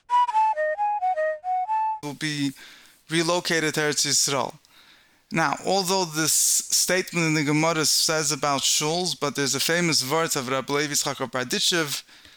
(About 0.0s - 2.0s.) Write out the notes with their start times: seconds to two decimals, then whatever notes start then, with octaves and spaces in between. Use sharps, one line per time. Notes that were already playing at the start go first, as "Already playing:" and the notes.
0.11 B5
0.28 B5
0.33 A5
0.55 D#5
0.77 G#5
1.01 F#5
1.16 D#5
1.44 F#5
1.67 A5